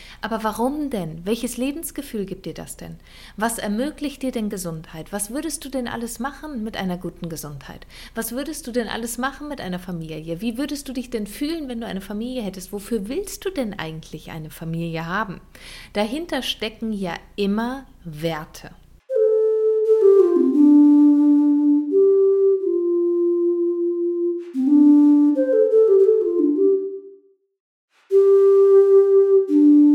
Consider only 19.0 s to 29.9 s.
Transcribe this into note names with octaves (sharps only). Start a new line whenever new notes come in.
C5
A4
A4
G4
F4
C4
D4
G4
F4
C4
D4
C5
A4
A4
G4
G4
A4
F4
D4
G4
G4
D4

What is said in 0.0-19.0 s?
Aber warum denn? Welches Lebensgefühl gibt dir das denn? Was ermöglicht dir denn Gesundheit? Was würdest du denn alles machen mit einer guten Gesundheit? Was würdest du denn alles machen mit einer Familie? Wie würdest du dich denn fühlen, wenn du eine Familie hättest? Wofür willst du denn eigentlich eine Familie haben? Dahinter stecken ja immer Werte,